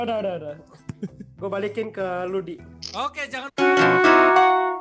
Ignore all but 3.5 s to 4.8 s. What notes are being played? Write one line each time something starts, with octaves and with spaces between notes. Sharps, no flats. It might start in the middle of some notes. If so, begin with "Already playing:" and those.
C#4 F#4
B2 F3 C#4
C4 D#4 E4 D6 F6 G#6
A#5
F5 F#5 A#5 C#6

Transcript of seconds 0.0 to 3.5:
udah udah udah gue balikin ke Ludi Oke, jangan